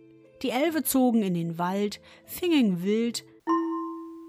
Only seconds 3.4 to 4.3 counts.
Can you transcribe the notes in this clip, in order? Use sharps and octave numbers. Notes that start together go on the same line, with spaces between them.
E4 C6